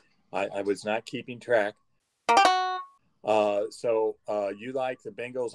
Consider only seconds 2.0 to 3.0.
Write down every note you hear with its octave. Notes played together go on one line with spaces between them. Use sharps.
A#3
G4
F#4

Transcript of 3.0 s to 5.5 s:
Uh, so uh, you like the Bengals.